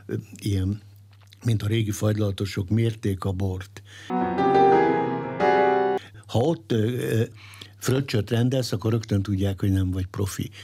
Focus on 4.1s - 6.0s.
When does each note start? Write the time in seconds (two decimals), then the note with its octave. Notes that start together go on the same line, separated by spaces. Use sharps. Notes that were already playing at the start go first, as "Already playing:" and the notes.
Already playing: F#3 B3 F#4
4.21 F2
4.38 C#3 G4
4.54 A#3 G4
4.72 E3 G#4 A#4
4.89 C3
5.06 C3
5.23 C3
5.40 G3 F#4 G#4
5.57 G3